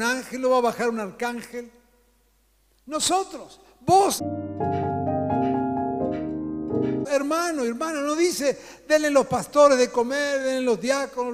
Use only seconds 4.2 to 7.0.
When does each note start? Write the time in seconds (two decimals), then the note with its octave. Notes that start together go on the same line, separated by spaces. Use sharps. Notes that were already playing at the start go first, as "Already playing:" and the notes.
Already playing: G2 D#3 A#3 D#4 D5 F5
4.59 G1 F2 C3 G3 F5 G#5
4.83 F5 G#5
5.06 D#5 G5
5.30 C2 A#2 G3 F5 G#5
5.54 F5 G#5
5.77 F5 G#5
6.00 D#2 D#3 A#3 D#4 C5 D#5
6.70 C2 C3 G3 A#3 D#4 G#4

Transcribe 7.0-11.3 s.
hermano, hermana, no dice, denle los pastores de comer, denle los diáconos,